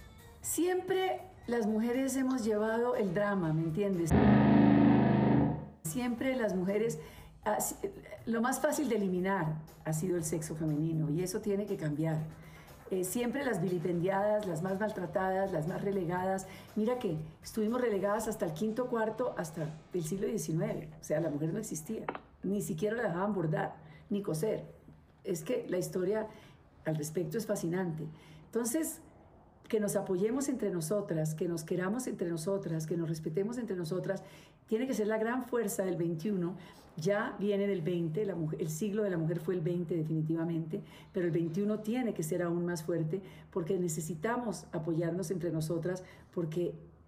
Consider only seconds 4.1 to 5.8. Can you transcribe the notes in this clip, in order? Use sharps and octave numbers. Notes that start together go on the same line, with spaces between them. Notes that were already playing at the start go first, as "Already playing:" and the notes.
D#2 C3 G#3